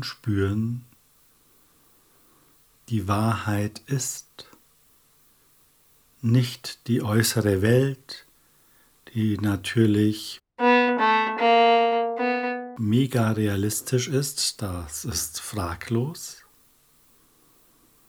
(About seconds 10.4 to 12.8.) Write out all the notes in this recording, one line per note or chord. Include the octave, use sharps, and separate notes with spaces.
B3
A3
A#3
B3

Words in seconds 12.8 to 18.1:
mega realistisch ist, das ist fraglos,